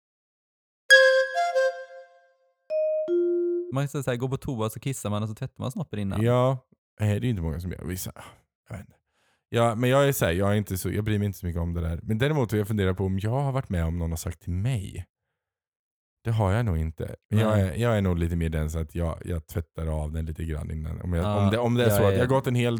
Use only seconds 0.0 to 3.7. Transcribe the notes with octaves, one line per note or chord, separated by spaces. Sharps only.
C5 G#6
F5
C5
D#5
F4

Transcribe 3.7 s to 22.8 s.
Man ska så här, gå på toa och så kissar man och så tvättar man snoppen innan. Ja, det är ju inte många som gör. Vissa, jag vet inte. Ja, men jag är så här, jag, är inte så, jag bryr mig inte så mycket om det där. Men däremot jag funderar på om jag har varit med om någon har sagt till mig. Det har jag nog inte. Jag är, jag är nog lite mer den så att jag, jag tvättar av den lite grann innan. Om, jag, ja, om, det, om det är så att jag har gått en hel